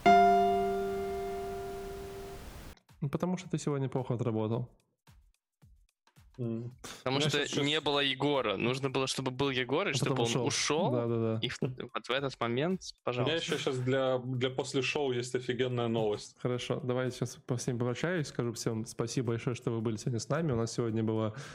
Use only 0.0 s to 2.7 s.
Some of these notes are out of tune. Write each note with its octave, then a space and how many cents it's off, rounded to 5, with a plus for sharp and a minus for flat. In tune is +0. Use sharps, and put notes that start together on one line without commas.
G3 +0 F5 +0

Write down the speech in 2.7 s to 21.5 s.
Ну, потому что ты сегодня плохо отработал. Потому что сейчас... не было Егора. Нужно было, чтобы был Егор, и а чтобы он ушел. ушел да, да, да. И в, вот в этот момент, пожалуйста. У меня еще сейчас для, для после шоу есть офигенная новость. Хорошо, давайте сейчас по всем попрощаюсь. Скажу всем спасибо большое, что вы были сегодня с нами. У нас сегодня была